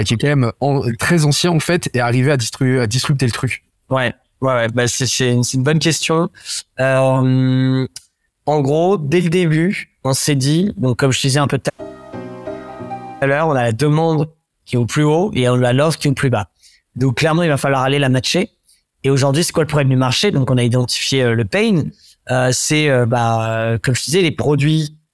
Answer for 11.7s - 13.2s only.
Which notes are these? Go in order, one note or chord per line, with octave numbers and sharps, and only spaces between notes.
C2 D#4 D#5
B2 F#3 C4 C5
C2 D#4 D#5
G4 G5
B2 F#3
G4 G5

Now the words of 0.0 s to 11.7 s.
qui est quand même en- très ancien en fait et arriver à distribuer à disrupter le truc. Ouais, ouais, ouais. Bah, c'est, c'est, une, une bonne question. Euh, en gros, dès le début, on s'est dit, donc comme je disais un peu tout